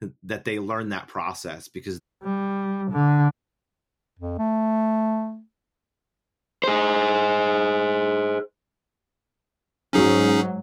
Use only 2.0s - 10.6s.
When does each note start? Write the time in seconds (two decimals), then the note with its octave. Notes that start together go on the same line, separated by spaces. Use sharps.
2.23 G3
2.91 D3
4.19 F2
4.39 A3
6.64 G#4 C5
9.93 G#2 F#3 C#4 D#4 G#4